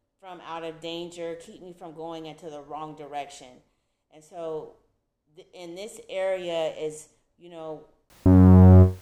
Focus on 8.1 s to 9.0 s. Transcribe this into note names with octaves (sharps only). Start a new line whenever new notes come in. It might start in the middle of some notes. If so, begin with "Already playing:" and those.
F#2